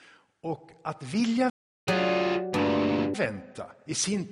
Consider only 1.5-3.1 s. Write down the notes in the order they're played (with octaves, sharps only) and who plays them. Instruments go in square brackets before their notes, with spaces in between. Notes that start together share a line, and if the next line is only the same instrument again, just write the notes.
[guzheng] F#3 G4 D5 [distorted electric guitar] F4 G#4
[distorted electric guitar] D2 A#2 [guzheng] G2